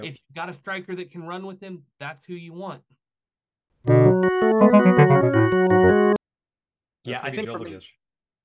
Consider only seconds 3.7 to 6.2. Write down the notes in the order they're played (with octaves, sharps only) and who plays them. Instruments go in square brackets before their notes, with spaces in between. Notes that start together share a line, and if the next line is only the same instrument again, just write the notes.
[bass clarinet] B2 [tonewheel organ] D3
[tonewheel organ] F#3
F#4
A3
[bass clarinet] G#3 [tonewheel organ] B3
[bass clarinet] G#3
[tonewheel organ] F#4
[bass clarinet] F#3
[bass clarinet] D3 [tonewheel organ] F#3
[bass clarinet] C#3
[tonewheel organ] C#4
[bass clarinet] B2
[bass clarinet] A2 [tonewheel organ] F#4
[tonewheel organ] F#3
[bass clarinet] G#2 [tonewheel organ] F#4
[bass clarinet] F#2
[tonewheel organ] G#3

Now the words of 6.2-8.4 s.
yeah, I think for me,